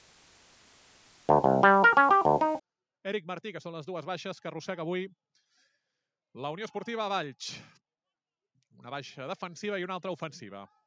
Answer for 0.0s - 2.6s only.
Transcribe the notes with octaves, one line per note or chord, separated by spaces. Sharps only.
D2
C2
G3
A#4
C#4
G4
D2
D#4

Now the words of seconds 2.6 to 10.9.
Eric Martí, que són les dues baixes que arrossega avui la Unió Esportiva Valls. Una baixa defensiva i una altra ofensiva.